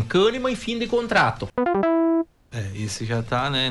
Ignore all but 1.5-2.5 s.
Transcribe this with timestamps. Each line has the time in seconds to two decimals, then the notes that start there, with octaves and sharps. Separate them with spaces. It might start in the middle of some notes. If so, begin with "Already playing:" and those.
1.58 B3
1.66 F4
1.75 G3
1.83 E4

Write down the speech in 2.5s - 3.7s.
É, esse já tá, né?